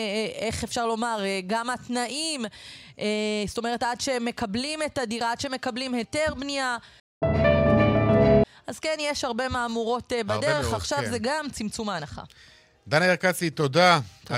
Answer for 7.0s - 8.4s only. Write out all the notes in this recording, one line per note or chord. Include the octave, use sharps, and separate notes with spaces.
E1 D2 D3 E5
D5
A1 G#2 G#3 D5
D5
E5
C#2 C#3 G#3 B3 E5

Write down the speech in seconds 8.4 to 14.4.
אז כן, יש הרבה מהמורות אה, בדרך, מאוד, עכשיו כן. זה גם צמצום ההנחה. דנה ירקצי, תודה. תודה.